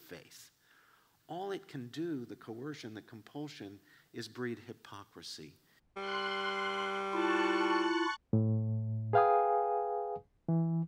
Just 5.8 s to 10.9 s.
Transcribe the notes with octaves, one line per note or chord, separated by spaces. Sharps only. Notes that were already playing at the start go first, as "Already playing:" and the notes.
G3 C6 F#6
E4 F4 A5 C#6 F#6
A2
G#4 B4 F5 G5 G#5 D#6
E3